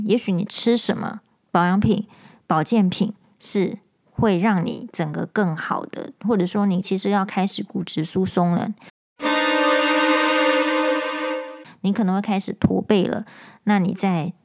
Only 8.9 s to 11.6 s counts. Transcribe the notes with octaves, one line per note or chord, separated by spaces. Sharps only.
D4 D#4 B4 C5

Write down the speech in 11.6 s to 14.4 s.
你可能会开始驼背了，那你在。